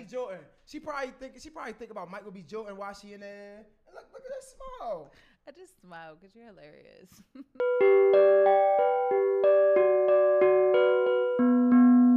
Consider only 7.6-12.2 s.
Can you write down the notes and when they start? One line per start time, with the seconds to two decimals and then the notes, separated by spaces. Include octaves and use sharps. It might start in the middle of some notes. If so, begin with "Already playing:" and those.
Already playing: B4
7.81 G4
8.13 D5
8.46 G5
8.79 B4
9.11 G4
9.44 D5
9.76 F#4
10.08 D5
10.41 F#4
10.74 B4
11.06 B4
11.39 B3
11.72 B3